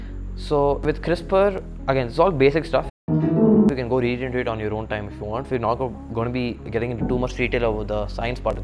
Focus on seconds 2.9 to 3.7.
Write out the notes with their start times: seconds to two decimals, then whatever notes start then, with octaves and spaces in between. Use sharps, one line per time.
3.08 D#3
3.22 E3
3.36 A3
3.45 G#3
3.52 F#3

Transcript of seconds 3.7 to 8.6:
You can go read into it on your own time if you want. We're not going to be getting into too much detail over the science part of